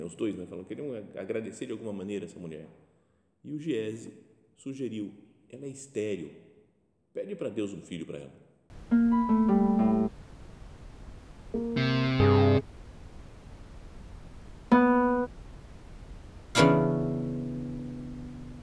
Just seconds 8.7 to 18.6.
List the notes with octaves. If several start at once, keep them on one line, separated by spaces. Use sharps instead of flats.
A#3
B5
A3
G3
A2
A#3
C3
G2 G#4
B3
C#3 E3 B3 D4 E4 F5